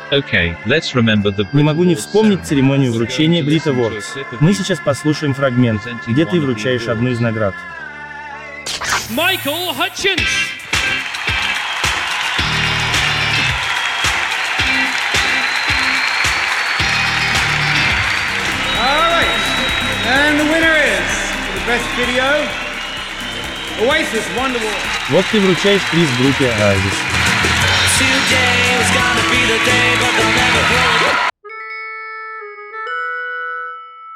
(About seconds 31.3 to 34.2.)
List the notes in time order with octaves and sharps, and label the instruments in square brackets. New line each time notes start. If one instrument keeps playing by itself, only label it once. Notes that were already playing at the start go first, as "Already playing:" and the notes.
[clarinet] G#4
[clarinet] A4 [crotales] C#7
[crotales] B6
C#7
[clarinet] G#4
G#4
A4
[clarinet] B4 [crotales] E6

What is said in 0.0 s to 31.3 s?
Okay, let's remember the Не могу не вспомнить церемонию вручения Брита Вордс. Мы сейчас послушаем фрагмент, где ты вручаешь одну из наград. Michael Hutchins. And the winner is, for the best video, Oasis Wonderwall. Вот ты вручаешь приз группе